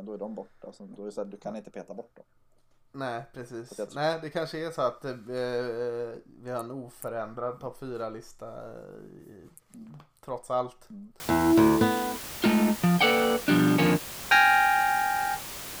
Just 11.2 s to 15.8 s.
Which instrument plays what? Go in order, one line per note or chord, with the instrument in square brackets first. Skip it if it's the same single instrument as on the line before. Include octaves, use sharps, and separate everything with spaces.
[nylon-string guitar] E2
D2
B3
[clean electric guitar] G#3 A3 D#4 F4
F3
A#3 A4 B4 D5 F#5 G5
B2 F3 G3 D4
F2 D3 D#3 F3 A#3 C#4
[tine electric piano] G5 G#5 F6 A#6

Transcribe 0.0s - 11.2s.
Då är de borta. Så då är så här, du kan inte peta bort dem. Nej, precis. tror- Nej, det kanske är så att eh, vi har en oförändrad topp 4-lista eh, trots allt.